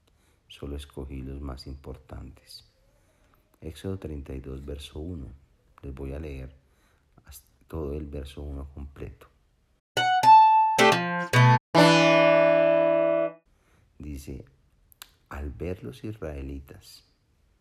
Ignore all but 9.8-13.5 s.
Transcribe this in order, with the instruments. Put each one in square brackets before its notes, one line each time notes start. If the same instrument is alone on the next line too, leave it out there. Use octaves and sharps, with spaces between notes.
[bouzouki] F#5
A5
A3 D4 G4
F3
B2 A3
[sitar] E3 D4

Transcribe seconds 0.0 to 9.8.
solo escogí los más importantes. Éxodo 32, verso 1. Les voy a leer todo el verso 1 completo.